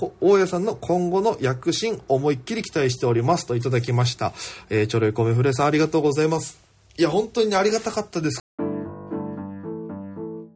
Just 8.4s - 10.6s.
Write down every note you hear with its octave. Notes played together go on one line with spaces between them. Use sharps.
G2 D3 A3 E4
G1
G2 D3 A3 E4
G2
E3 A3
G2
E3 A3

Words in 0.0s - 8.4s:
大家さんの今後の躍進、思いっきり期待待しております。といただきました。えー、ちょろい米フレさんありがとうございます。いや、本当にありがたかったです。